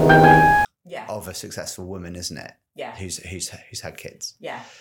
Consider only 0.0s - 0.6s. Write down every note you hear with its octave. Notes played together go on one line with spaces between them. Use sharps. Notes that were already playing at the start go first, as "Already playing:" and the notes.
Already playing: E2 C3 D#3
G5
G#5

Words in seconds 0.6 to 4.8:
yeah, of a successful woman, isn't it? yeah, Who's who's who's had kids yeah,